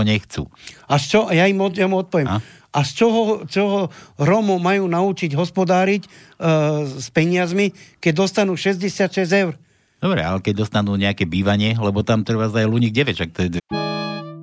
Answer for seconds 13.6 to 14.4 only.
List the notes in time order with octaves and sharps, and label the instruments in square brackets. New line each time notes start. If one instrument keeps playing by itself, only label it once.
[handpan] D#3 E4 [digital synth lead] G#3 [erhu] D5 [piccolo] G#5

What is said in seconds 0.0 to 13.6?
nechcú. A čo? Ja im, ja im odpoviem. A? A z čoho, čoho Rómov majú naučiť hospodáriť uh, s peniazmi, keď dostanú 66 eur. Dobre, ale keď dostanú nejaké bývanie, lebo tam treba aj Luník 9, však to je